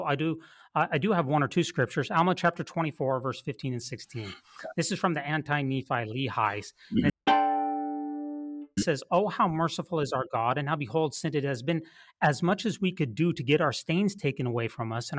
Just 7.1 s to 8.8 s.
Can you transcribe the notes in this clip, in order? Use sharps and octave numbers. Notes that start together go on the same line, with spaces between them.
D4 A4 D5 G5 A5 C6